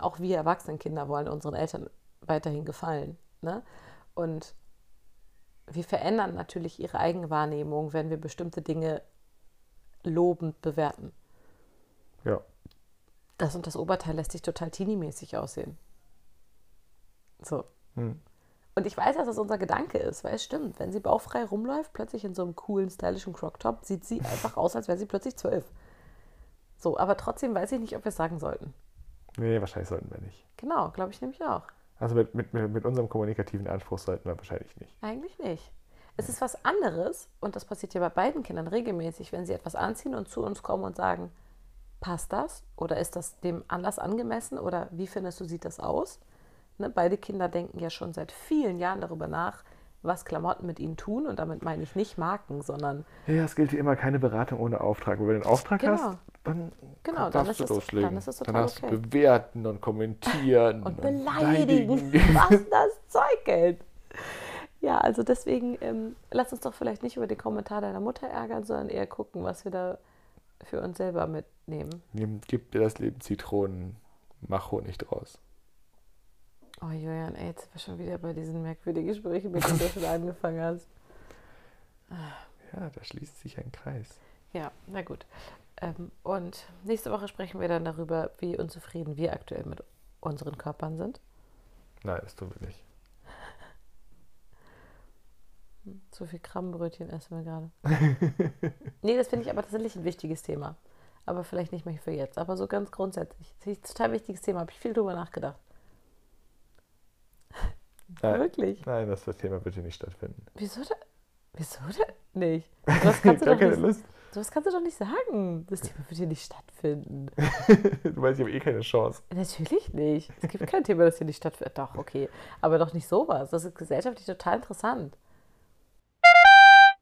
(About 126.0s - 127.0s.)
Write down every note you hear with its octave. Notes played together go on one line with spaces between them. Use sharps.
F5
F5
G5